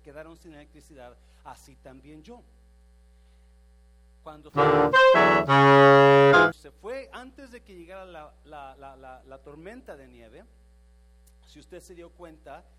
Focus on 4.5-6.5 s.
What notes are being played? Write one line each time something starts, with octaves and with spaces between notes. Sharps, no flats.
D#2 A#2 D3
C5
E2 D3 F#3 C#5 E5
C#3
G#2 E3 F4 G#4 F5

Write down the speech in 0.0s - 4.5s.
quedaron sin electricidad, así también yo. Cuando